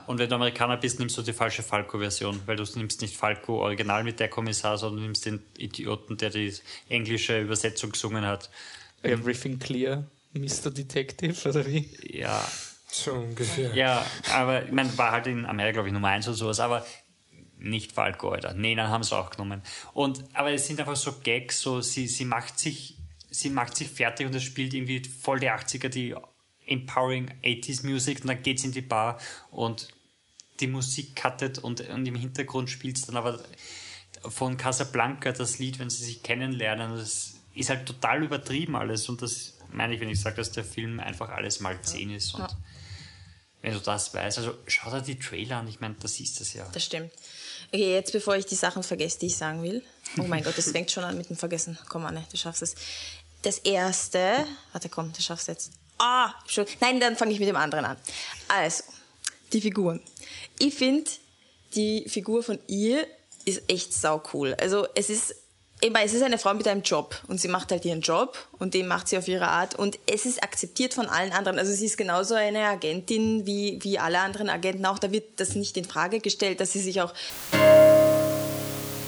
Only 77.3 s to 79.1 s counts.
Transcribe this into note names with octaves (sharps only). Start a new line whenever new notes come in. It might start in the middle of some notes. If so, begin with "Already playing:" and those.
G#2 C#3 G#3 F4 F5